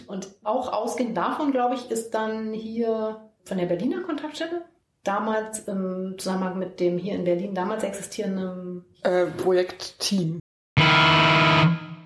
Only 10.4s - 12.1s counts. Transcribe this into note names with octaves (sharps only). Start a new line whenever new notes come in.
D#3 E4